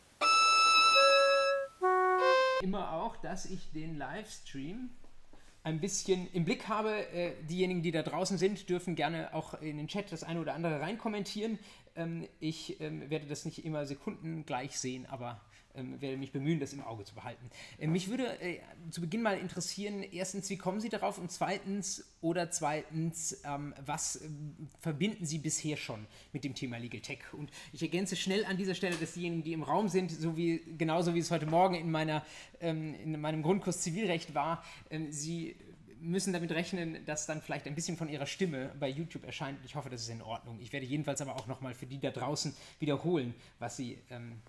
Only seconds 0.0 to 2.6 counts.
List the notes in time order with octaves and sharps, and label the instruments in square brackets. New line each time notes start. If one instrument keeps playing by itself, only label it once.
[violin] E6
[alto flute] C#5
F#4
[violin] C5